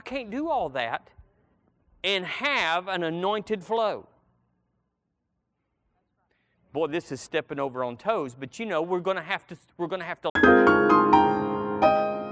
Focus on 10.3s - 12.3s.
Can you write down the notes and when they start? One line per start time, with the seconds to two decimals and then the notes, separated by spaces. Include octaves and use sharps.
10.35 G#6
10.43 G#3 C4 F4 A#4 D#6 G6
10.67 C#6 F6
10.89 C6 D#6
11.13 G5 A#5
11.82 D#5 G5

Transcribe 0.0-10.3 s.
can't do all that and have an anointed flow. Boy, this is stepping over on toes, but you know, we're going to have to we're going to have to